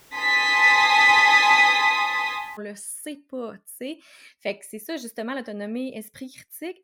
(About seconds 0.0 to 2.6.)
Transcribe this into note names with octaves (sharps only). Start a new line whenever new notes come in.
G#5 A5 C6 D#6 B6